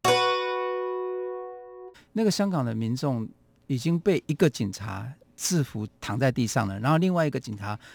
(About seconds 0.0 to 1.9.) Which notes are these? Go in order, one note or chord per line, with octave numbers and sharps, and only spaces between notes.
F#4 B4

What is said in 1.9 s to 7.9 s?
那个香港的民众已经被一个警察制服躺在地上了，然后另外一个警察